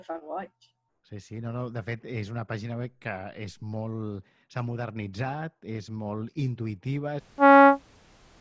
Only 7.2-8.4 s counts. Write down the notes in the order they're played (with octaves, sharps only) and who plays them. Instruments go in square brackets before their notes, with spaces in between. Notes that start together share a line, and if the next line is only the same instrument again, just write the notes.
[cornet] C#4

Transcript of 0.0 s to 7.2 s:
fa goig. Sí, sí, no, no. De fet, és una pàgina web que és molt... s'ha modernitzat, és molt intuïtiva,